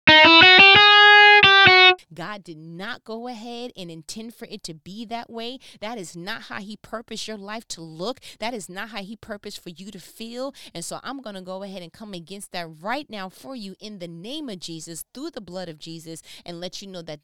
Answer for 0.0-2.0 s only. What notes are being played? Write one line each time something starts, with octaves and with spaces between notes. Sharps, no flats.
D#4
E4
F#4
G4
G#4
G4
F#4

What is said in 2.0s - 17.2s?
God did not go ahead and intend for it to be that way. That is not how He purposed your life to look. That is not how He purposed for you to feel. And so I'm going to go ahead and come against that right now for you in the name of Jesus, through the blood of Jesus, and let you know that